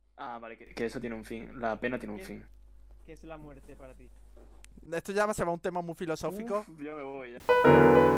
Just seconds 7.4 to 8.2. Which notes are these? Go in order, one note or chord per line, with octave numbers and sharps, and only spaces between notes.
B4
E2 D3 F#3 B3 E4 A#4
B4
A#4
B4